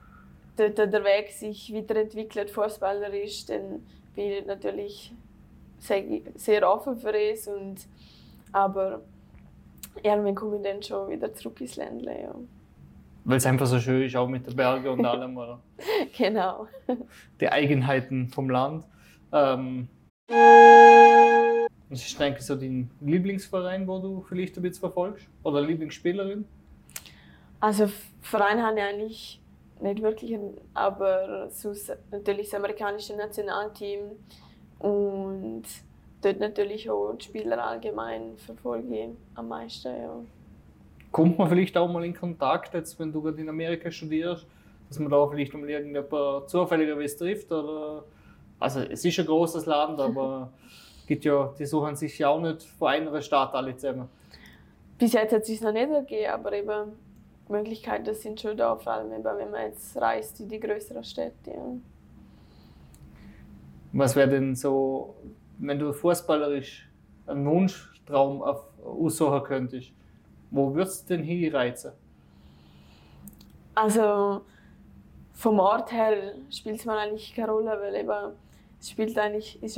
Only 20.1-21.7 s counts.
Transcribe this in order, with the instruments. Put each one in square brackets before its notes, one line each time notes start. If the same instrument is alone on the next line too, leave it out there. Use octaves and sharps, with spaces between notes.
[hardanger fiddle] A#3 G#5